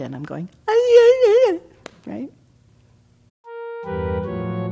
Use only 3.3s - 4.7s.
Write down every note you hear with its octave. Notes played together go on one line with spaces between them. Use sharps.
A#4
E2 G2 G4 A#4 B4
A2 F3 F#3 C#5